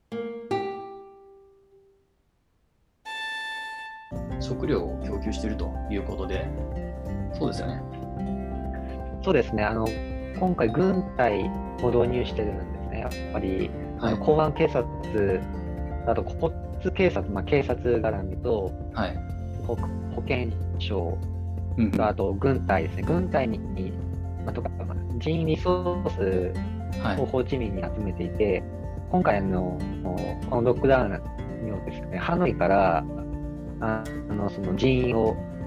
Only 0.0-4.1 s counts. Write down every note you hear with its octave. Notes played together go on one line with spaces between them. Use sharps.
A#3
G4
A5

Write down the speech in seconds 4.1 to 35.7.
食料を供給しているということでそうですよね。そうですね、あの今回、軍隊を導入してるんですね、やっぱり、あはい。の公安警察、あと交通警察、まあ、警察絡みとはい。保保健省うんと、あと軍隊ですね、軍隊に、まあ、とか、まあ人員リソースはい。をホーチミンに集めていて、今回のこのロックダウンによってですね、ハノイからああのその人員を